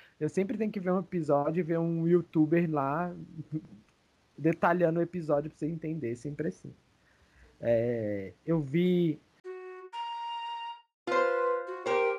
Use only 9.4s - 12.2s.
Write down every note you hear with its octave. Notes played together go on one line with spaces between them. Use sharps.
F#4
A#5
F4 B4 C5
F#4
G4 A#4 C5 G5